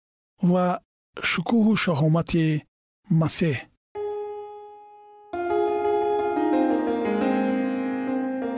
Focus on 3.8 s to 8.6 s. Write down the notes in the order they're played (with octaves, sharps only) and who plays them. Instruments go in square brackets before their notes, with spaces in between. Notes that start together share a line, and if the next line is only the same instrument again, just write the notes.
[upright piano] G#4
F4
G#4
F4
G#4
G#4
F4
D#4
C4
A#3
A#3
G#3
C4
C4
A#3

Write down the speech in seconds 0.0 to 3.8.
ва шукӯҳу шаҳомати масеҳ